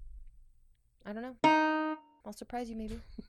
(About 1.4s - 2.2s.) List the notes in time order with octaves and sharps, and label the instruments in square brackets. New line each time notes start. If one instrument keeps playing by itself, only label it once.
[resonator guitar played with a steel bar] D#4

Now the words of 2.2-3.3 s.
I'll surprise you maybe.